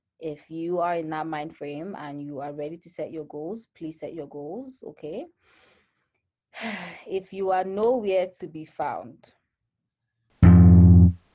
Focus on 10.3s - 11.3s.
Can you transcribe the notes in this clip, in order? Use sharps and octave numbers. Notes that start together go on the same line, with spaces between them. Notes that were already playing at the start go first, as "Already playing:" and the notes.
F2 G#2 F3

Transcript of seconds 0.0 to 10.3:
If you are in that mind frame and you are ready to set your goals, please set your goals, okay? If you are nowhere to be found,